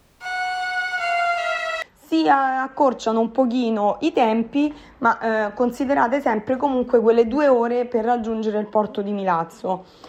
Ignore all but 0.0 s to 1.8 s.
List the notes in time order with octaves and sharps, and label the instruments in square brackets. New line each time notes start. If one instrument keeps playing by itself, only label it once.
[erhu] F#5
F5
E5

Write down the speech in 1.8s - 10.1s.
si accorciano un pochino i tempi, ma eh, considerate sempre comunque quelle due ore per raggiungere il porto di Milazzo.